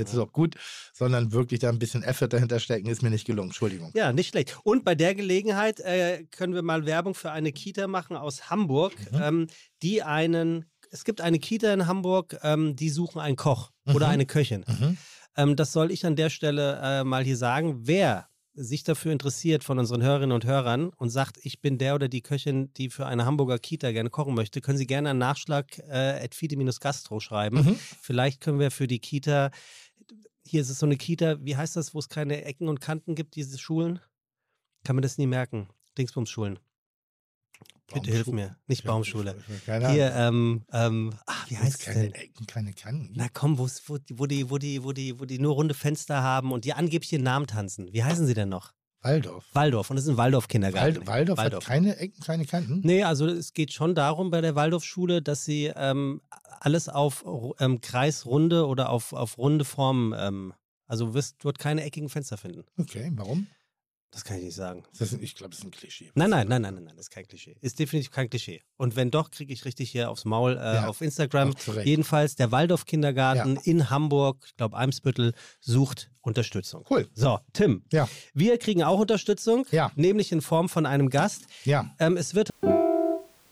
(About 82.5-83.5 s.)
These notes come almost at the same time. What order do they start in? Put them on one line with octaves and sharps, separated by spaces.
G4 E4 F4